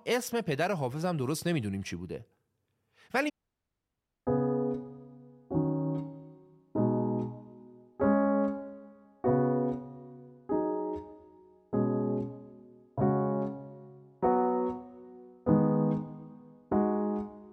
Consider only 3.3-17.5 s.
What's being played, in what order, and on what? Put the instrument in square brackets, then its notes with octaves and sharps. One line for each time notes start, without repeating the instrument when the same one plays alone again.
[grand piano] C#3 B3 G#4
D#3 F#3 C#4 F#4
B2 G#3 D#4
G#3 C#4 G#4
C#3 B3 F#4
F#3 D#4 G#4
B2 G#3 C#4 G#4
C#3 G#3 C#4 F#4
F#3 B3 F#4
D#3 G#3 B3
G#3 D#4 F#4